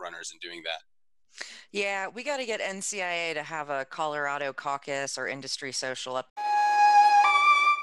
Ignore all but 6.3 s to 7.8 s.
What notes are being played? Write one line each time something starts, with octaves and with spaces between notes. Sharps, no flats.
G#5
D6